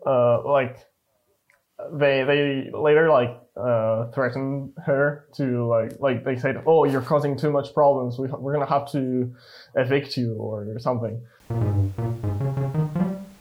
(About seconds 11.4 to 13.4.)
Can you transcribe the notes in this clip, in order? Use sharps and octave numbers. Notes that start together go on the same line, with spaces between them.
A#2
G#2
G2
A#2
G#2
C#3
C#3
D#3
F3
G3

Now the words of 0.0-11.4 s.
Uh, like, they they later like uh, threatened her to like like they said, oh, you're causing too much problems. We, we're gonna have to evict you or something.